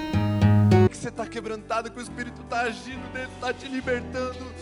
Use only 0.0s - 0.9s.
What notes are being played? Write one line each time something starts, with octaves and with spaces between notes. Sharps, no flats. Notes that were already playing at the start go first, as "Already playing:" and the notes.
Already playing: D#4
G#2
G#2
F#3 F#4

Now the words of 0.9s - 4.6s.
que você está quebrantado, que o Espírito está agindo dentro, está te libertando.